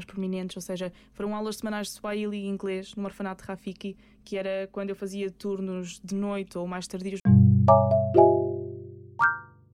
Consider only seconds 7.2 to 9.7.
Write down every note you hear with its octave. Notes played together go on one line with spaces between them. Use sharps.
G2 B2 G3
C#5 E5 G#5 A#5 D6
E5
F4 G4 C5 D#5 E5 G#5
A#5 D6 F6 G6